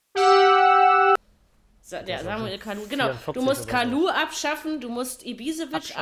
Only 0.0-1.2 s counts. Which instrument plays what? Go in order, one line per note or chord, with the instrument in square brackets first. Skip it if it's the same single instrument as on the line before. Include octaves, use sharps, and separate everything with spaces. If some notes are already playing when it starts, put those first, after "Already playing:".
[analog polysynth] G4 F#5 E6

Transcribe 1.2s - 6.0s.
Sa der Samuel Kanu, genau. 44 Du musst. Kanu abschaffen, du musst Ibisevic abschaffen.